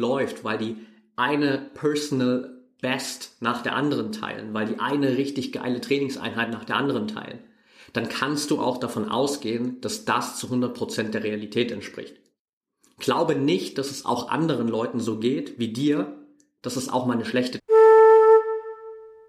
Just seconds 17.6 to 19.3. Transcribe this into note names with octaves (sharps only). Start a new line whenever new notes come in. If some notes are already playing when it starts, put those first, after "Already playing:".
A4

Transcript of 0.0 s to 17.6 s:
läuft, weil die eine Personal Best nach der anderen teilen, weil die eine richtig geile Trainingseinheit nach der anderen teilen, dann kannst du auch davon ausgehen, dass das zu 100% der Realität entspricht. Glaube nicht, dass es auch anderen Leuten so geht wie dir, dass es auch mal eine schlechte